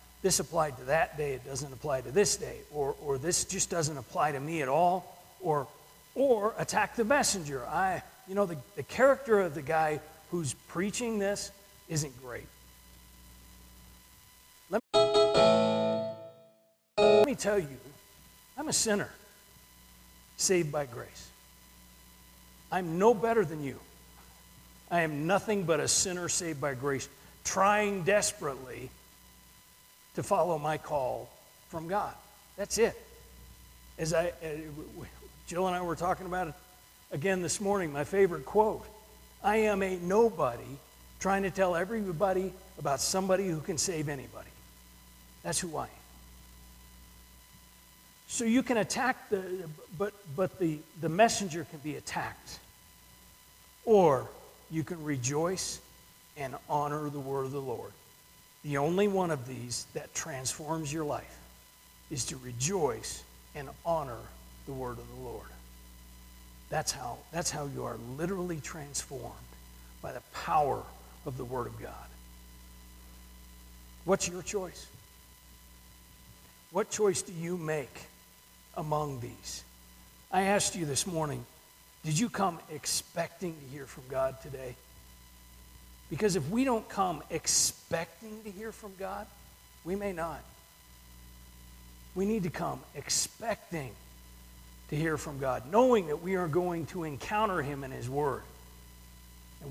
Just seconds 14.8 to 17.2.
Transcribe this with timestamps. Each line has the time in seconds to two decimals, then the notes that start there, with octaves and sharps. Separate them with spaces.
14.94 E4 G#4
15.14 E4 G#4
15.35 A2 E3 A3 E4
16.98 A2 G#3